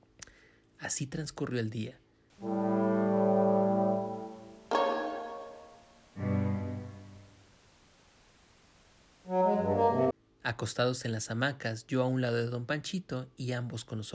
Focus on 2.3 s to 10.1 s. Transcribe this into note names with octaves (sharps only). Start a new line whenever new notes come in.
A2 G3
A#3 D#4 C#5
G2 B2
F#3
G#3
G2
A#3
C3